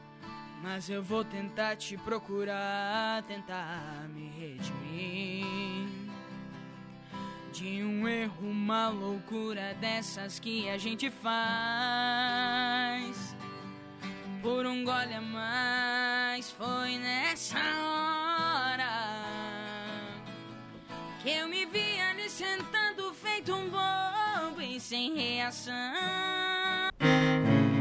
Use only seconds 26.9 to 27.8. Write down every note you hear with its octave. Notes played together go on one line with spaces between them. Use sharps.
D#3 C4
A2 C#3